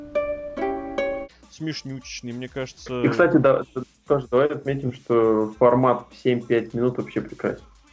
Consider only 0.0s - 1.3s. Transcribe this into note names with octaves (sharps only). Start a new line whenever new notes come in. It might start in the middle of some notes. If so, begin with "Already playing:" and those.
Already playing: D4
D5
C#4 E4 G4 C#5
C#5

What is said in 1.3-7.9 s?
смешнючечной, мне кажется. И, кстати, да, тоже давай отметим, что формат 7-5 минут вообще прекрасен.